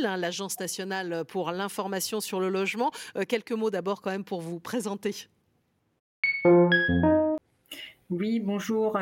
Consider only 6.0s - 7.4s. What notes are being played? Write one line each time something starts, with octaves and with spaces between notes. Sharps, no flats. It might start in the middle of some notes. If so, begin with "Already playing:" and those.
C#7
F3
G#6
F2
D#4